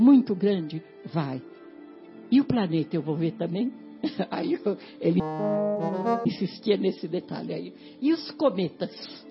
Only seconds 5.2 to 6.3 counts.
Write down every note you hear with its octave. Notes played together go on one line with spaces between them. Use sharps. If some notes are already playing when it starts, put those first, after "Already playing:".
Already playing: D#3
G#3
E3 G3
F#3
A#3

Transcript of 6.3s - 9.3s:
insistia nesse detalhe aí. E os cometas?